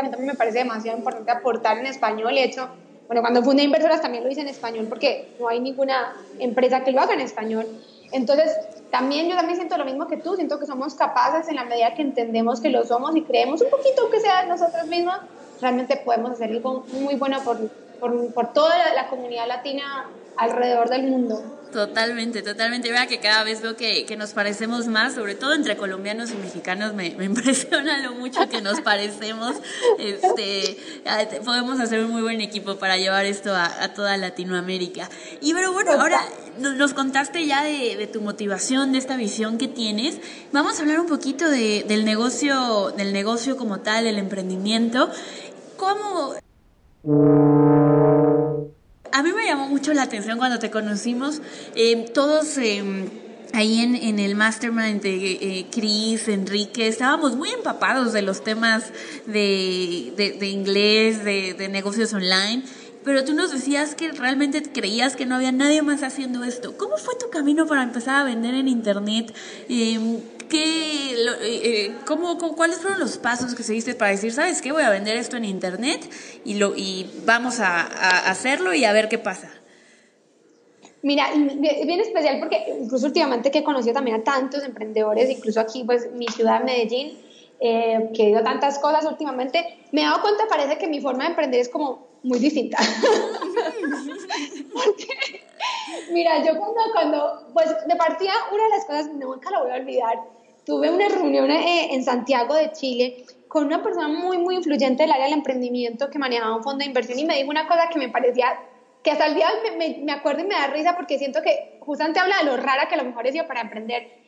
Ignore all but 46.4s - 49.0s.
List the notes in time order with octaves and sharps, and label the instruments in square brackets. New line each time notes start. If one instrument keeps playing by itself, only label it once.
[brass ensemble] D3 D#3